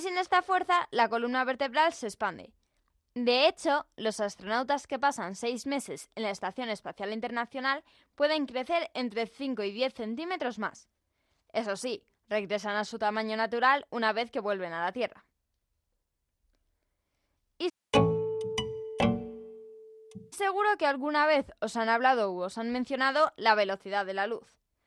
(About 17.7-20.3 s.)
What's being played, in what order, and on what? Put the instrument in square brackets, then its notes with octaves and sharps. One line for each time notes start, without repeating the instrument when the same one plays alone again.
[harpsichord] A1 C#4 B4 [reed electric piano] A4
[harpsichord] B5
B1 A#2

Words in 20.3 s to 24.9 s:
seguro que alguna vez os han hablado u os han mencionado la velocidad de la luz.